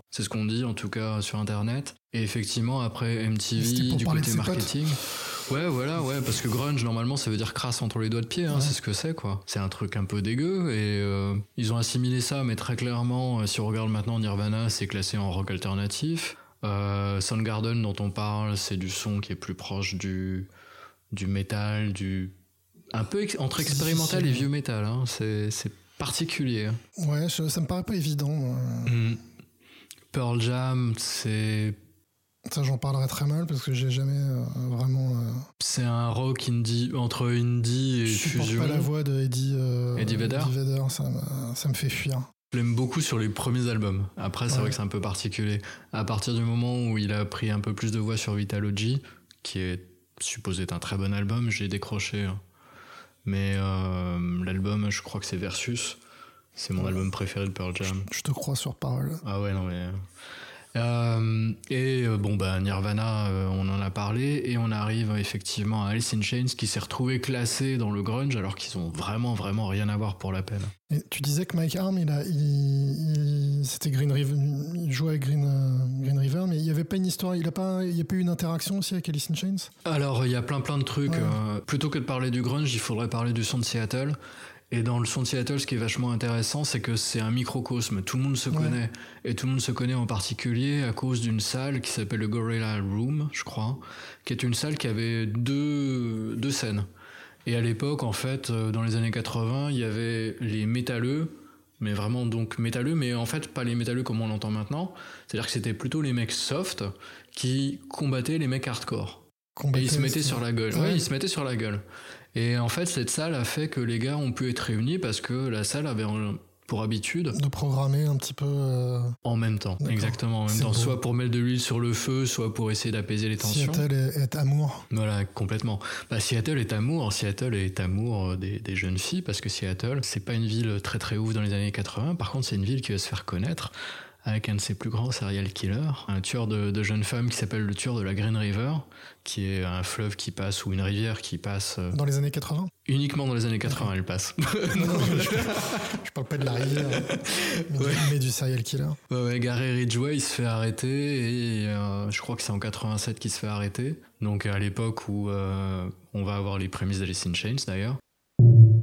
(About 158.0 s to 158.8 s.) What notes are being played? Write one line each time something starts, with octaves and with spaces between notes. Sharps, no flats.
A#2
A2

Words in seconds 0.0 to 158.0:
C'est ce qu'on dit, en tout cas, sur Internet. Et effectivement, après MTV, du côté potes. Ouais, voilà, ouais, parce que grunge, normalement, ça veut dire crasse entre les doigts de pied, hein, Ouais. c'est ce que c'est, quoi. C'est un truc un peu dégueu, et euh, ils ont assimilé ça, mais très clairement, euh, si on regarde maintenant Nirvana, c'est classé en rock alternatif. Euh, Soundgarden, dont on parle, c'est du son qui est plus proche du, du métal, du. Un peu ex- entre expérimental et vieux métal, hein. c'est c'est particulier. Ouais, je- ça me paraît pas évident. euh. Mm. Pearl Jam, c'est Ça, j'en parlerai très mal parce que j'ai jamais euh, vraiment. euh, c'est un rock indie entre indie et je supporte fusion. pas la voix de Eddie, euh, Eddie Vedder ça, me, ça me fait fuir. Je l'aime beaucoup sur les premiers albums. Après, c'est Ouais. vrai que c'est un peu particulier. À partir du moment où il a pris un peu plus de voix sur Vitalogy, qui est supposé être un très bon album, j'ai décroché. hein. Mais l'album, je crois que c'est Versus. C'est mon Ouais. album préféré de Pearl Jam. Je te crois sur parole. Ah ouais, non mais... Euh, et euh, bon, bah, Nirvana, euh, on en a parlé, et on arrive effectivement à Alice in Chains qui s'est retrouvé classé dans le grunge alors qu'ils ont vraiment, vraiment rien à voir pour la peine. Et tu disais que Mike Arm, il a, il, il- c'était Green River, il jouait avec Green, euh, Green River, mais il n'y avait pas une histoire, il a pas, il y a pas eu une interaction aussi avec Alice in Chains? Alors, il y a plein plein de trucs. Ouais. plutôt que de parler du grunge, il faudrait parler du son de Seattle. Et dans le son de Seattle, ce qui est vachement intéressant, c'est que c'est un microcosme. Tout le monde se Ouais. connaît. Et tout le monde se connaît en particulier à cause d'une salle qui s'appelle le Gorilla Room, je crois, qui est une salle qui avait deux, deux scènes. Et à l'époque, en fait, euh, dans les années 80, il y avait les métalleux, mais vraiment donc métalleux, mais en fait pas les métalleux comme on l'entend maintenant. C'est-à-dire que c'était plutôt les mecs soft qui combattaient les mecs hardcore. Et combattait ils se mettaient sur la gueule. Ouais. Ouais, ils se mettaient sur la gueule. Et en fait, cette salle a fait que les gars ont pu être réunis parce que la salle avait pour habitude De programmer un petit peu. euh, en même temps. Exactement, en même temps. beau. Soit pour mettre de l'huile sur le feu, soit pour essayer d'apaiser les tensions. Seattle est, est amour. Voilà, complètement. Bah, Seattle est amour. Seattle est amour euh, des, des jeunes filles parce que Seattle, c'est pas une ville très très ouf dans les années 80. Par contre, c'est une ville qui va se faire connaître avec un de ses plus grands serial killers, un tueur de, de jeunes femmes qui s'appelle le tueur de la Green River, qui est un fleuve qui passe ou une rivière qui passe euh, Dans les années 80 uniquement dans les années 80. Elle passe. Non, non, je, je parle pas de la rivière, mais, Ouais. du, mais du serial killer. Ouais, ouais, Gary Ridgway, il se fait arrêter et euh, je crois que c'est en 87 qu'il se fait arrêter. Donc à l'époque où euh, on va avoir les prémices d'Alice in Chains d'ailleurs.